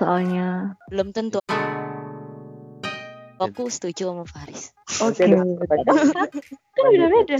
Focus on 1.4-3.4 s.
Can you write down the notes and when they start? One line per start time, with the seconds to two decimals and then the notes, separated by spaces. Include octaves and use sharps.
1.49 B2 D3 F#3 G#3 A3 B3
2.83 D#5 G5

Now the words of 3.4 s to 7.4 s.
aku setuju sama Faris. Oke, pertanyaan. Kan beda-beda.